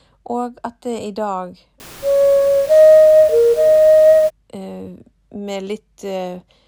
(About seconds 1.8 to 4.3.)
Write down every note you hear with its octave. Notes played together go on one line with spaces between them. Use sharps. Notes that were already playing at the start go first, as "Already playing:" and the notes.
C#5
D#5
A#4
D#5